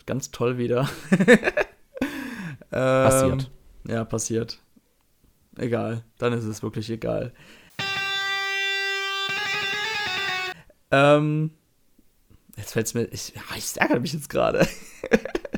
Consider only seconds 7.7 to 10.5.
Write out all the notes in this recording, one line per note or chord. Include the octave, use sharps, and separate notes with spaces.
G4
G4
G4
G#4
G4
G#4
G4
G#4
A4
G#4
F#4
G4
F#4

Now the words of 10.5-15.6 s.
Ähm, jetzt fällt es mir. Ich, ich ärgere mich jetzt gerade.